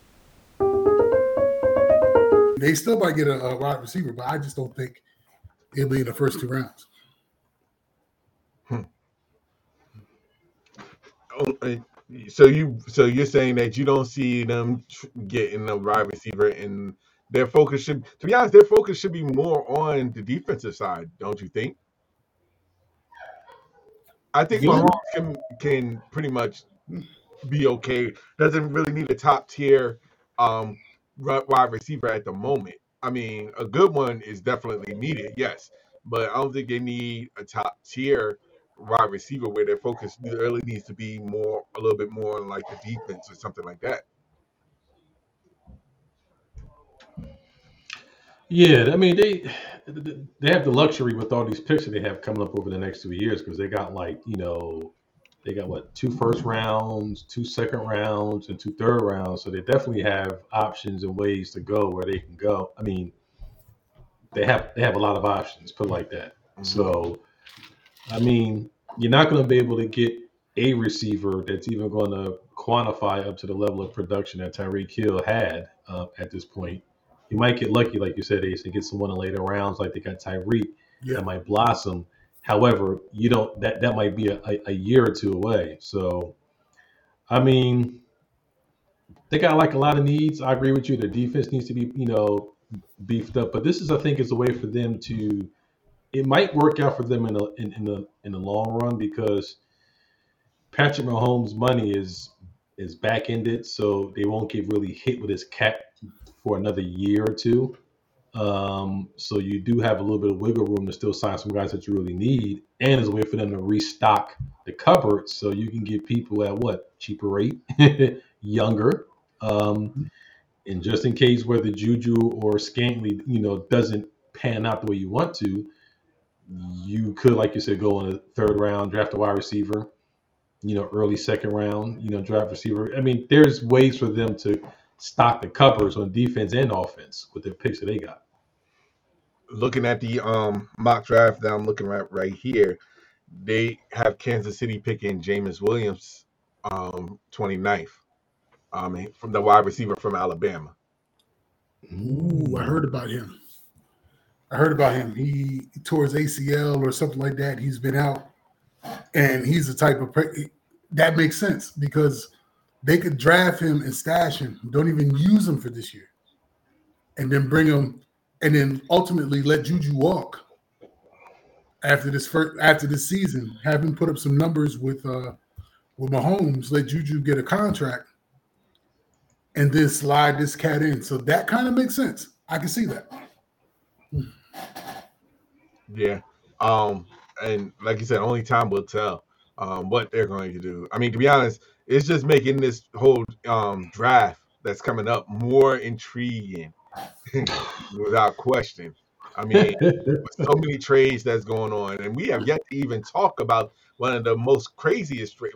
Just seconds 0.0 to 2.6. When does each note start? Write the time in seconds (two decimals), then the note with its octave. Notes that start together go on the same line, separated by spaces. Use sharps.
0.60 G4
0.73 G4
0.86 G#4
0.99 A#4
1.12 C5
1.37 C#5
1.63 C5
1.76 C#5
1.89 D#5
2.02 C5
2.15 A#4
2.32 G#4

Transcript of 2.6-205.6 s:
They still might get a, a wide receiver, but I just don't think it'll be in the first two rounds. Oh, uh, So you, so you're saying that you don't see them getting a wide receiver, and their focus should, to be honest, their focus should be more on the defensive side, don't you think? I think Yeah. Mahomes can can pretty much be okay. Doesn't really need a top tier um wide receiver at the moment. I mean, a good one is definitely needed, yes, but I don't think they need a top tier wide receiver where their focus really needs to be more a little bit more on like the defense or something like that. Yeah, I mean they they have the luxury with all these picks that they have coming up over the next two years because they got like you know they got what two first rounds, two second rounds, and two third rounds. So they definitely have options and ways to go where they can go. I mean, they have they have a lot of options. Put it like that. Mhm. So, I mean, you're not going to be able to get a receiver that's even going to quantify up to the level of production that Tyreek Hill had uh, at this point. You might get lucky, like you said, Ace, and get someone in later rounds, like they got Tyreek, Yeah. that might blossom. However, you don't that that might be a, a, year or two away. So, I mean, they got like a lot of needs. I agree with you. Their defense needs to be, you know, beefed up. But this is, I think, is a way for them to. It might work out for them in the in, in the in the long run because Patrick Mahomes' money is is back ended, so they won't get really hit with his cap for another year or two. Um, so you do have a little bit of wiggle room to still sign some guys that you really need, and it's a way for them to restock the cupboard so you can get people at what cheaper rate, younger, um, and just in case whether Juju or Scantley, you know, doesn't pan out the way you want to, you could, like you said, go in a third round, draft a wide receiver, you know, early second round, you know, draft receiver. I mean, there's ways for them to stock the cupboards on defense and offense with the picks that they got. Looking at the um mock draft that I'm looking at right here, they have Kansas City picking Jameson Williams, um, 29th, um, from the wide receiver from Alabama. Ooh, I heard about him. I heard about him. He tore his ACL or something like that. He's been out, and he's the type of pre- that makes sense because they could draft him and stash him, don't even use him for this year, and then bring him, and then ultimately let Juju walk after this first after this season. Him put up some numbers with uh with Mahomes. Let Juju get a contract, and then slide this cat in. So that kind of makes sense. I can see that. Yeah. Um, and like you said, only time will tell um what they're going to do. I mean, to be honest, it's just making this whole um draft that's coming up more intriguing without question. I mean, so many trades that's going on, and we have yet to even talk about one of the most craziest trade.